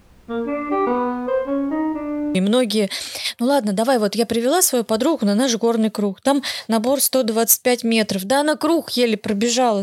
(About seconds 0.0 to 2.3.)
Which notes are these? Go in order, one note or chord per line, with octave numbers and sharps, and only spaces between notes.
A#3
D4
G4
B3
C5
C#4
D#4
D4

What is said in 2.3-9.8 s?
и многие, ну ладно, давай, вот я привела свою подругу на наш горный круг, там набор 125 метров, да, на круг еле пробежала